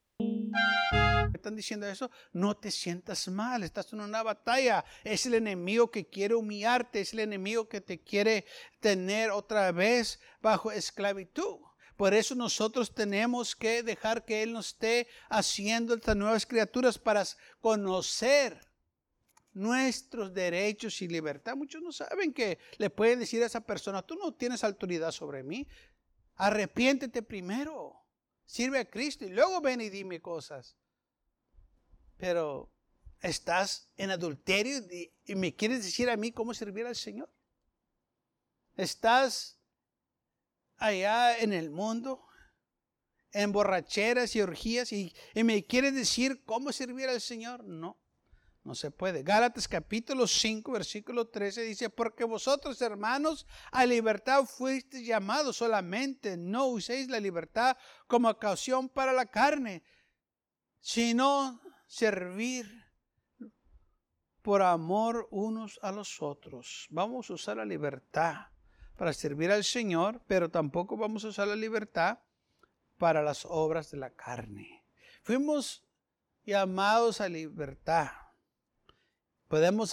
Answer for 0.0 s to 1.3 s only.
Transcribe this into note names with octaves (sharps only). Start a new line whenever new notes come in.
G#3 A#3
F5 G5
C2 G#2 G#4 F5